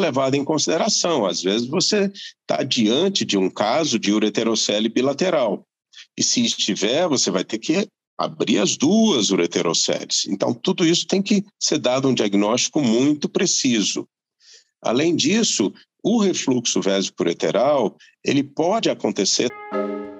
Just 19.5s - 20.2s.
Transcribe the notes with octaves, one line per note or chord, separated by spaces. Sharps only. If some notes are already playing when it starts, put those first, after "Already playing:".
Already playing: G#4
G#3 D4 G4 C5 D#5